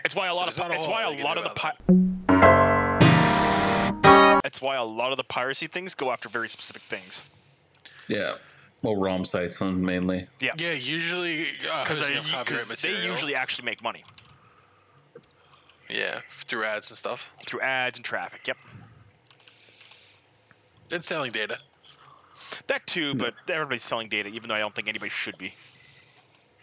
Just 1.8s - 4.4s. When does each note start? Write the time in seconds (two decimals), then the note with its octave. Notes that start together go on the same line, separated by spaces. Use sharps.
1.89 F#3
2.29 F#2
2.42 F#1 C5 E5 F5 C6
3.01 A#2 C#3 E3 G3 A#3 D#4
4.04 G3 C#4 G4 D#5 C#6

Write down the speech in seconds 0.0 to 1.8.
it's why a So lot of there's not it's why a lot of the pi-